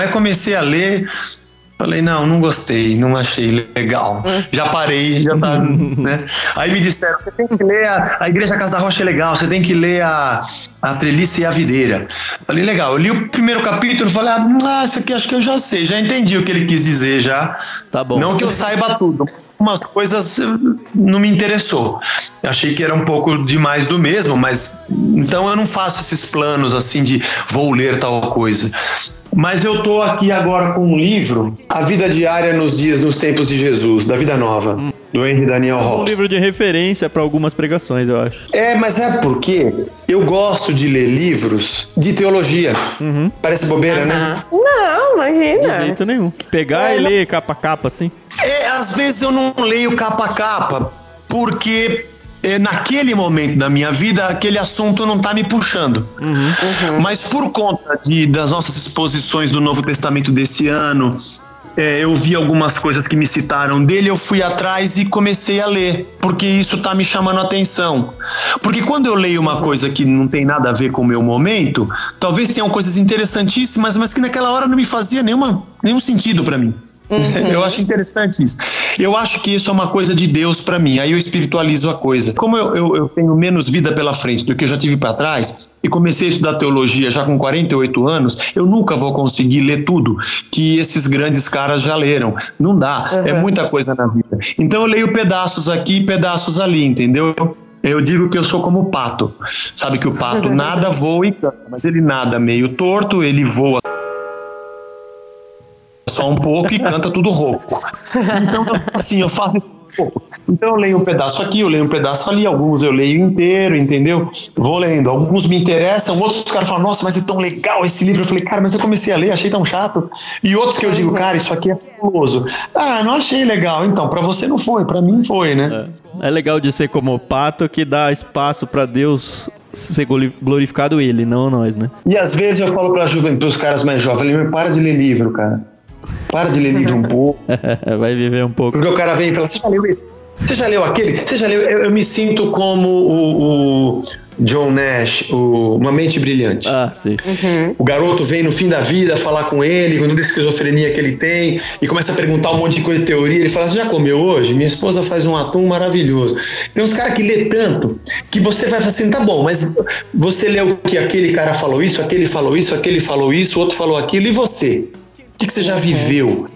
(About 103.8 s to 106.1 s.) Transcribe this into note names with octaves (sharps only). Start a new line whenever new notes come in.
G#4 B4 D5 G#5 D#6 F6